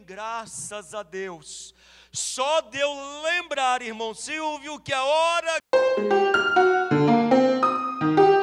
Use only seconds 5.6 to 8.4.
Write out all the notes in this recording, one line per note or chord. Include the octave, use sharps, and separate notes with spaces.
C5
G#3
G4
F6
F#4
D3
A#3
C4
D#6
D#3
G4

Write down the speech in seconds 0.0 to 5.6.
Graças a Deus. Só de eu lembrar, irmão Silvio, que a hora